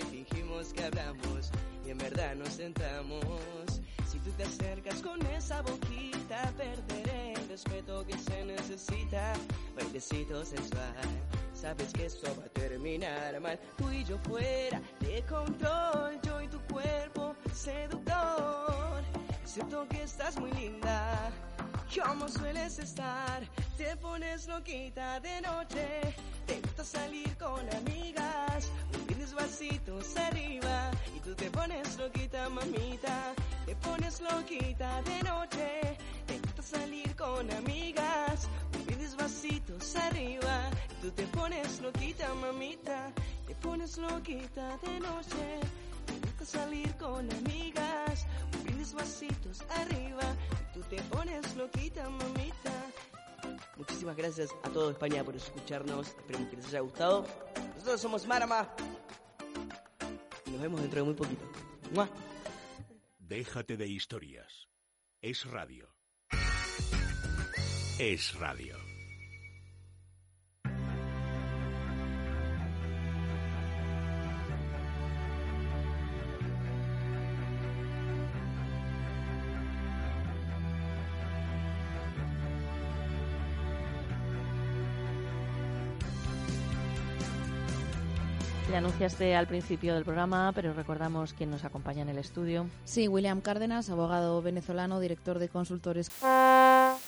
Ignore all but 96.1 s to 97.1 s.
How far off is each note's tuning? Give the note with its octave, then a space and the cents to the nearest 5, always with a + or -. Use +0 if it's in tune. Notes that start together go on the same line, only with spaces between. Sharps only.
C4 -5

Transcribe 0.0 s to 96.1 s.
y fingimos que hablamos y en verdad nos sentamos. Tú te acercas con esa boquita, perderé el respeto que se necesita. Bailecito sensual, sabes que esto va a terminar mal. Tú y yo fuera de control, yo y tu cuerpo seductor. Siento que estás muy linda, como sueles estar. Te pones loquita de noche, te gusta salir con amigas. Vasitos arriba y tú te pones loquita, mamita. Te pones loquita de noche, te gusta salir con amigas. Brindis vasitos arriba y tú te pones loquita, mamita. Te pones loquita de noche, te gusta salir con amigas. Brindis vasitos arriba y tú te pones loquita, mamita. Muchísimas gracias a todo España por escucharnos. Esperemos que les haya gustado. Nosotros somos Marama. Nos vemos dentro de muy poquito. ¡Mua! Déjate de historias. Es radio. Es radio. Le anunciaste al principio del programa, pero recordamos quién nos acompaña en el estudio. Sí, William Cárdenas, abogado venezolano, director de Consultores